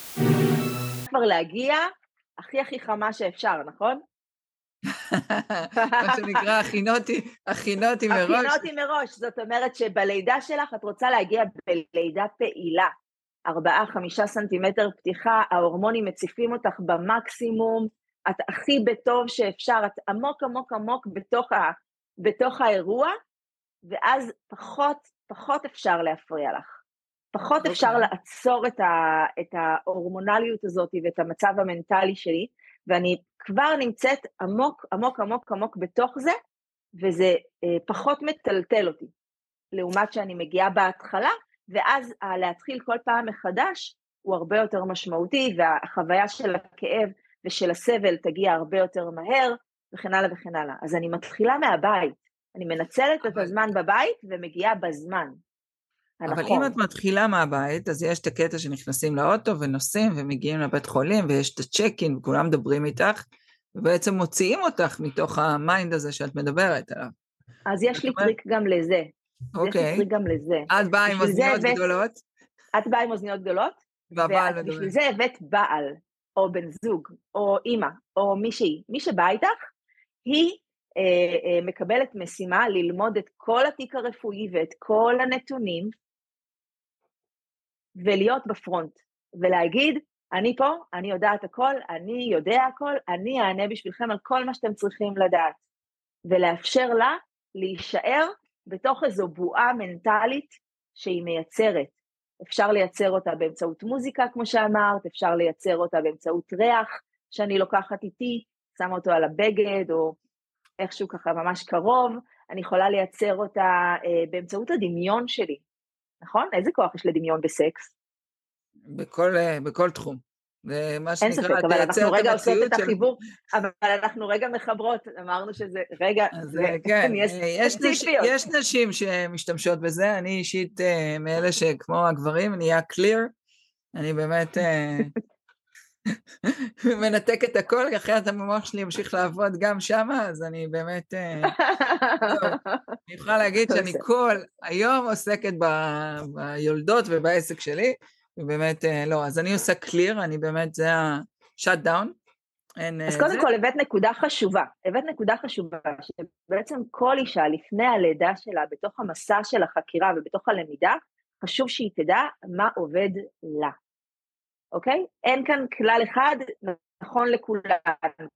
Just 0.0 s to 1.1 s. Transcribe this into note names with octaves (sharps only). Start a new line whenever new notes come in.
B2 D3 D#3 A#3 F#4 G4
B2 E6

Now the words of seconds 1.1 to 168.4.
כבר להגיע הכי הכי חמה שאפשר, נכון? מה שנקרא הכינותי, הכינותי מראש. הכינותי מראש, זאת אומרת שבלידה שלך את רוצה להגיע בלידה פעילה. ארבעה, חמישה סנטימטר פתיחה, ההורמונים מציפים אותך במקסימום, את הכי בטוב שאפשר, את עמוק עמוק עמוק בתוך, ה, בתוך האירוע, ואז פחות, פחות אפשר להפריע לך. פחות okay. אפשר לעצור את, ה, את ההורמונליות הזאת ואת המצב המנטלי שלי, ואני כבר נמצאת עמוק עמוק עמוק עמוק בתוך זה, וזה אה, פחות מטלטל אותי. לעומת שאני מגיעה בהתחלה, ואז להתחיל כל פעם מחדש הוא הרבה יותר משמעותי, והחוויה של הכאב ושל הסבל תגיע הרבה יותר מהר, וכן הלאה וכן הלאה. אז אני מתחילה מהבית, אני מנצלת. את הזמן בבית ומגיעה בזמן. אבל הנכון. אם את מתחילה מהבית, אז יש את הקטע שנכנסים לאוטו ונוסעים ומגיעים לבית חולים ויש את הצ'קין וכולם מדברים איתך, ובעצם מוציאים אותך מתוך ה mind הזה שאת מדברת עליו. אז יש לי טריק גם לזה. אוקיי. יש לי טריק גם לזה. את באה עם אוזניות גדולות? את באה עם אוזניות גדולות, והבעל מדבר. ובשביל זה הבאת בעל, או בן זוג, או אימא, או מישהי, מי שבא איתך, היא אה, אה, מקבלת משימה ללמוד את כל התיק הרפואי ואת כל הנתונים, ולהיות ב front, ולהגיד, אני פה, אני יודעת הכל, אני יודע הכל, אני אענה בשבילכם על כל מה שאתם צריכים לדעת. ולאפשר לה להישאר בתוך איזו בועה מנטלית שהיא מייצרת. אפשר לייצר אותה באמצעות מוזיקה, כמו שאמרת, אפשר לייצר אותה באמצעות ריח שאני לוקחת איתי, שמה אותו על הבגד, או איכשהו ככה ממש קרוב, אני יכולה לייצר אותה אה, באמצעות הדמיון שלי, נכון? איזה כוח יש לדמיון בסקס? בכל, אה, בכל תחום. זה מה שנקרא, אין ספק, אבל אנחנו רגע עושות את החיבור, אבל אנחנו רגע מחברות, אמרנו שזה, רגע, זה, אה, כן, יש, אה, יש, נש, יש נשים שמשתמשות בזה, אני אישית מאלה שכמו הגברים, נהיה קליר, אני באמת מנתק את הכל, אחרת המוח שלי ימשיך לעבוד גם שמה, אז אני באמת, אני יכולה להגיד שאני כל היום עוסקת ביולדות ובעסק שלי, ובאמת, אה, לא, אז אני עושה קליר, אני באמת, זה ה-shut down. אין, אז קודם זה... כל הבאת נקודה חשובה, הבאת נקודה חשובה, שבעצם כל אישה לפני הלידה שלה, בתוך המסע של החקירה ובתוך הלמידה, חשוב שהיא תדע מה עובד לה, אוקיי? אין כאן כלל אחד נכון לכולן,